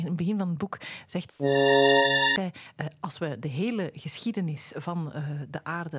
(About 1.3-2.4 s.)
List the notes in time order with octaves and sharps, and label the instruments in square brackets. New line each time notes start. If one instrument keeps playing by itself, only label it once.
[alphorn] C#3 [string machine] A#5 A6